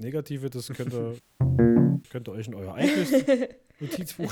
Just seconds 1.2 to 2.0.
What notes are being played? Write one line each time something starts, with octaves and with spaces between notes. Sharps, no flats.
E2 C3
A#2
C#3 F3 C#4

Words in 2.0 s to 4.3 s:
könnt ihr euch in euer eigenes Notizbuch